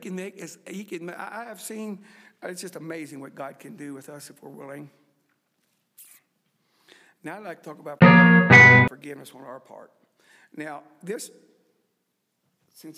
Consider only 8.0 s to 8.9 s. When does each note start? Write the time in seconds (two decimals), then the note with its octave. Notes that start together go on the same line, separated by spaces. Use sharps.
8.02 F3 A#3 G#4 C#5
8.50 G2 B2 G#3 B4 F#5